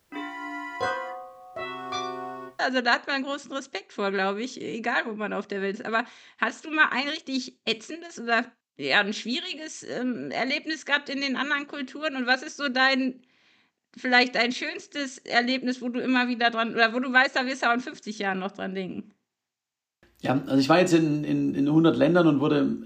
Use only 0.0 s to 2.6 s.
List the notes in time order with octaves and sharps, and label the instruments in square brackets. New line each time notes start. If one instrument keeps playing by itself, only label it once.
[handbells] D4 G#4 [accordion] F4 B5
[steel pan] B4 C5 [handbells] F#5 C#6 D#6
[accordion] C3 F#4 [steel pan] E5
[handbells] F#5 [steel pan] D6